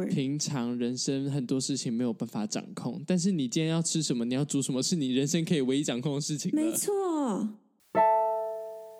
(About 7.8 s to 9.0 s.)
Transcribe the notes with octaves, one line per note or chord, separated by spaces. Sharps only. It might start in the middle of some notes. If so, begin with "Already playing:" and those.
A4 E5 A5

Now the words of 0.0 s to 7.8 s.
平常人生很多事情没有办法掌控，但是你今天要吃什么，你要煮什么，是你人生可以唯一掌控的事情。没错，